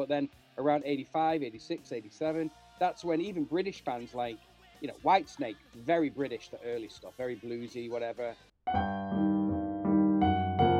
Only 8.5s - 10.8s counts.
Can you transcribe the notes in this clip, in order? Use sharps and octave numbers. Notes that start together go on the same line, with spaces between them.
F#5
G2 G5
D#3 G3
G2
D#3 G3
F#2 F#5
C#3 F3 A#3 F#5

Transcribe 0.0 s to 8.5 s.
But then around 85, 86, 87, that's when even British fans like, you know, Whitesnake, very British, the early stuff, very bluesy, whatever.